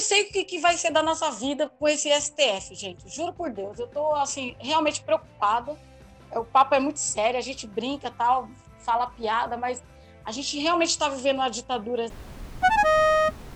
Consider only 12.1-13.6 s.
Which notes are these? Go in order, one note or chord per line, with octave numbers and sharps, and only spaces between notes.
F#5
A5
G#5
D#5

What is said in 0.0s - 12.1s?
sei o que, que vai ser da nossa vida com esse STF, gente. Juro por Deus, eu tô, assim, realmente preocupada. O papo é muito sério, a gente brinca tal, fala piada, mas a gente realmente está vivendo uma ditadura